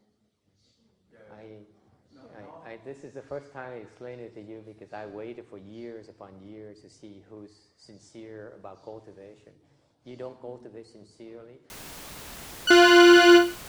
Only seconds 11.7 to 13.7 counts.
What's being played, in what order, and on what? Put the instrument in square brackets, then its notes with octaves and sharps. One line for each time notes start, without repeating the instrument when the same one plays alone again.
[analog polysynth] F4 F#6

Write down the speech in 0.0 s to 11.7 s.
yeah. I. I, I, this is the first time I explain it to you because I waited for years upon years to see who's sincere about cultivation. You don't cultivate sincerely.